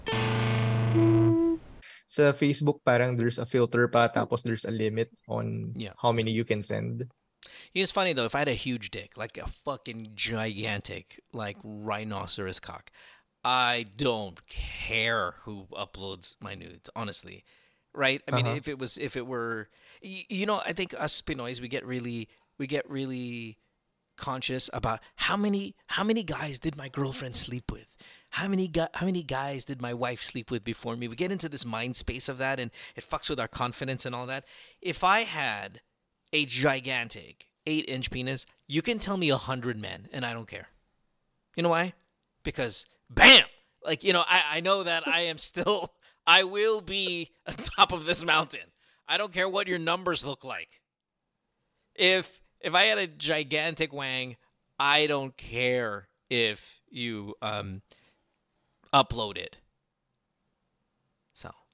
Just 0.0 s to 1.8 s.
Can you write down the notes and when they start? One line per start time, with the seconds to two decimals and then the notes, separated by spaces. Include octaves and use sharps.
0.08 A#2 A4
0.94 E4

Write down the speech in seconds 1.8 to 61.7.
Sa Facebook parang there's a filter pa tapos there's a limit on Yeah. how many you can send. It's funny though. If I had a huge dick, like a fucking gigantic, like rhinoceros cock, I don't care who uploads my nudes. Honestly, right? I mean, Uh-huh. if it was, if it were, you know, I think us Pinoys, we get really, we get really conscious about how many, how many guys did my girlfriend sleep with? How many gu- how many guys did my wife sleep with before me? We get into this mind space of that, and it fucks with our confidence and all that. If I had a gigantic eight inch penis, you can tell me a hundred men, and I don't care. You know why? Because bam! Like, you know, I, I know that I am still I will be on top of this mountain. I don't care what your numbers look like. If if I had a gigantic wang, I don't care if you um upload it. So,